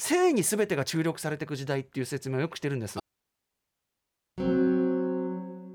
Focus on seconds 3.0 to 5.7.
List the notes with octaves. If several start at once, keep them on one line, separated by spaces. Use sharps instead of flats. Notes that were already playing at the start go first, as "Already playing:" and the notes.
F#3 C4